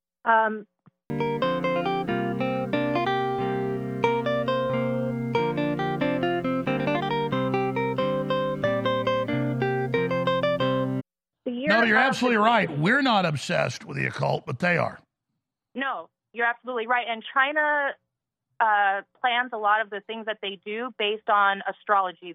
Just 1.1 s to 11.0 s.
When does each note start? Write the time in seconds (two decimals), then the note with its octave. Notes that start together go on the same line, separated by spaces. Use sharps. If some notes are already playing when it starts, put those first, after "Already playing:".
Already playing: D3 G3 A#3
1.20 A#4
1.42 D3 F3 C4 C5
1.64 C5
1.76 F4
1.86 G4
2.08 C3 G3 A#3 F4
2.41 C4
2.73 C3 A#3 D4
2.95 F4
3.07 G4
3.39 C3 G3 A#3
4.04 C3 A#3 A#4
4.26 D5
4.48 C5
4.70 C3 A#3
5.35 D3 F3 A#3 A#4
5.57 D4
5.79 G4
6.01 C3 F3 C4 D4
6.23 F4
6.45 C4
6.67 D3 G3 A#3 C4
6.80 C4
6.87 D4
6.95 F4
7.02 G4
7.11 A#4
7.32 C3 G3 C4 C5
7.54 G4
7.76 A#4
7.98 D3 G3 C4 C5
8.30 C5
8.63 A#2 G3 C4 D5
8.86 C5
9.07 C5
9.28 C3 A#3 D4
9.62 G4
9.94 C3 F3 C4 A#4
10.11 C5
10.27 C5
10.43 D5
10.60 C3 G3 C4 C5